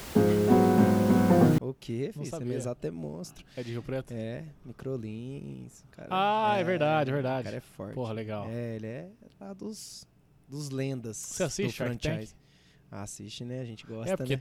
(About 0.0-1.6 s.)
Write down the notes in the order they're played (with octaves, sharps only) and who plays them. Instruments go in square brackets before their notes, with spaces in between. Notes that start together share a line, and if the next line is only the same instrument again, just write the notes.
[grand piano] G#2 [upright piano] F3 G#3
[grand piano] F#3 B3 F#4
G#2
F#3 B3 F#4
[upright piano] F3
[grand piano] B2 [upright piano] D#3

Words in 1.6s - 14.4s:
O quê, filho? sabia. Semesato é monstro. É de Rio Preto? É, microlins. Cara, Ah, é verdade, é verdade. O cara é forte. Porra, legal. É, ele é lá dos, dos lendas. Você assiste do Shark franchise. Ah, assiste, né? A gente gosta, É, porque né?